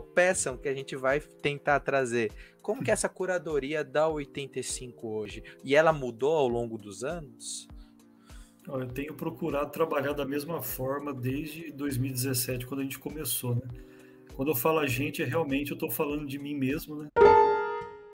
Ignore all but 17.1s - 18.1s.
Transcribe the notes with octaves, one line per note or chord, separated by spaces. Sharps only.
G#4 A#4 A5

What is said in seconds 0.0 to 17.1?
Peçam que a gente vai tentar trazer. Como que é essa curadoria da 85 hoje? E ela mudou ao longo dos anos? Eu tenho procurado trabalhar da mesma forma desde 2017, quando a gente começou, né? Quando eu falo a gente, é realmente eu estou falando de mim mesmo, né?